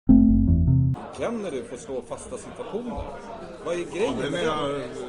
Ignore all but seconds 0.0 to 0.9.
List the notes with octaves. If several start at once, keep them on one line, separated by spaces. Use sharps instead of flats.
F#1 A3 C4
F#1
E2
C3